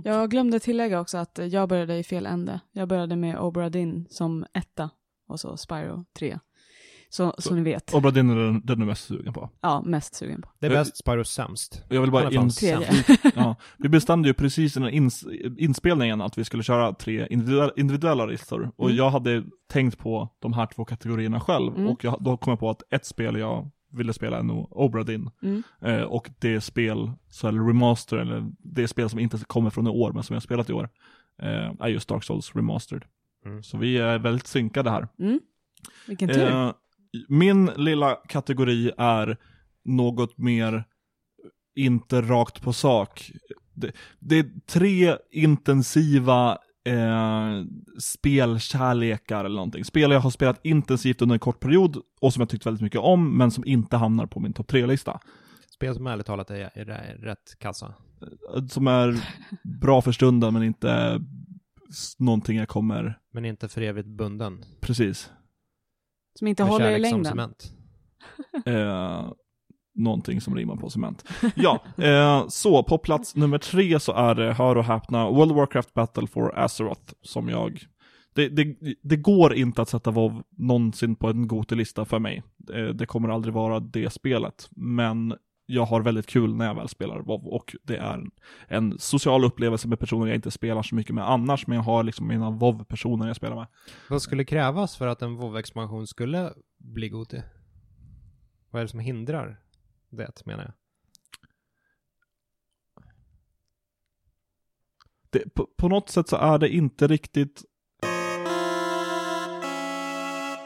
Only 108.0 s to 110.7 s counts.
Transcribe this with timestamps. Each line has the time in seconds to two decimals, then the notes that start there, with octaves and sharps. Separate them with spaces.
108.03 F3 C#5 D#5
108.45 E4 F4
109.62 C#4 E5